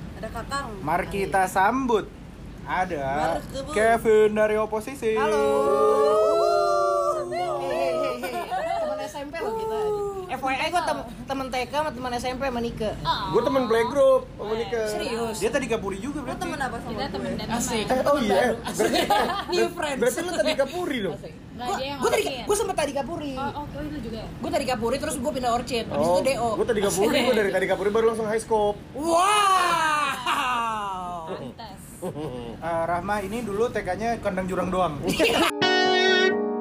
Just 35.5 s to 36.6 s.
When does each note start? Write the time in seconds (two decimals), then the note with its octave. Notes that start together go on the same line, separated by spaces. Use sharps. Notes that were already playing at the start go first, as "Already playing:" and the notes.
Already playing: D4 G#4 D5
35.62 A#3 F#4
35.85 D4 G#4 D5
36.07 G#3
36.30 D#4 F#4 A#4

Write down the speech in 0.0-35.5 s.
Ada kakang. Mari kita sambut ada Kevin dari oposisi. Halo. Teman SMP kita. FYI gue tem temen TK sama teman SMP sama Nika. Gue temen playgroup sama Nika. Serius. Dia tadi Kapuri juga Lo berarti. temen apa sama Kita temen gue? dan Asik. Eh, oh iya. Berarti New friends. berarti lu tadi Kapuri yang Gue tadi gue sempet tadi Kapuri. Oh, oh, oh, itu juga ya? Gue tadi Kapuri terus gue pindah Orchid. Habis Oh, itu DO. gue tadi Kapuri, gue dari tadi Kapuri baru langsung high scope. Wow. Pantes. Eh, Rahma ini dulu TK-nya kandang jurang doang.